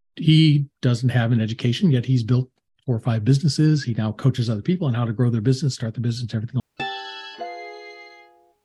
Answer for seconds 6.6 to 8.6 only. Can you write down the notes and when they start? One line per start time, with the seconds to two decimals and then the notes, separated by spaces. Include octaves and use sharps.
6.80 G4 A5 E6 F#6 G#6
7.38 F4 G#4 B4 F5 C7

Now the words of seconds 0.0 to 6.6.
he doesn't have an education yet. He's built four or five businesses. He now coaches other people on how to grow their business, start the business, everything